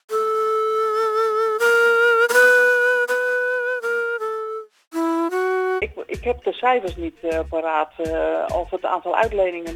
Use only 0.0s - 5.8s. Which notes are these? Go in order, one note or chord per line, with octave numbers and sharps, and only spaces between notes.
A4
A#4
A#4
B4
B4
A#4
A4
E4
F#4